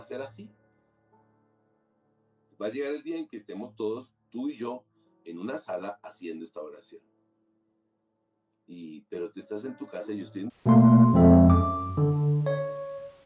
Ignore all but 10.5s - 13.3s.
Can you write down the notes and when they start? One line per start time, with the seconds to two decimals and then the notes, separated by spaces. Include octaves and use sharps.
10.66 B2 A3 A#3 C6
11.13 F2 F3 G#3 C4 A4 E5
11.48 F#2 D6
11.97 D3
12.46 C#5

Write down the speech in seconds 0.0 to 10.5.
hacer así. Va a llegar el día en que estemos todos, tú y yo, en una sala haciendo esta oración. Y, pero tú estás en tu casa, yo estoy en